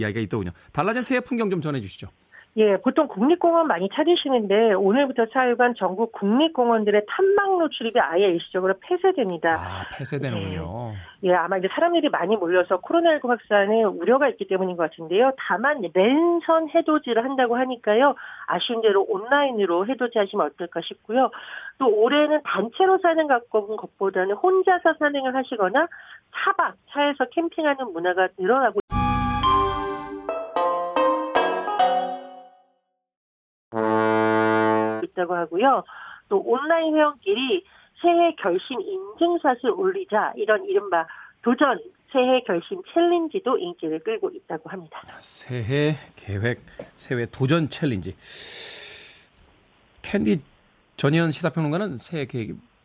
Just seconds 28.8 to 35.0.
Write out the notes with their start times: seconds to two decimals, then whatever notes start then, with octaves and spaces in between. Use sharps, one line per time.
28.92 F#1 B1 B3 G#5 D6
29.43 D4 G4 C6
30.29 E5
30.56 F3
30.96 D#4 C5
31.35 F#3 A#3 E4
31.67 G#4
31.79 F#3 C4 F#4
33.74 A2